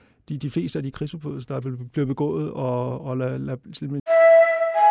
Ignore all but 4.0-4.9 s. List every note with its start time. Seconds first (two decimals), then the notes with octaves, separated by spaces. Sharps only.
4.08 E5
4.75 G#5